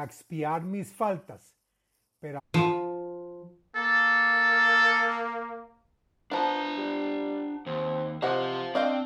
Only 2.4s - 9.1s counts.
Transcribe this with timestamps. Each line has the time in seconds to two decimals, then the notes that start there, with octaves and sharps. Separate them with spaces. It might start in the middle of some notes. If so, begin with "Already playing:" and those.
2.54 F3
3.76 A#3 A4
6.32 F3 B3 D4 A#5
6.78 G3
7.66 D#2 C4
8.22 C3 C5 D#5 F5 F#5
8.75 C4 D4 D#5 F5 G5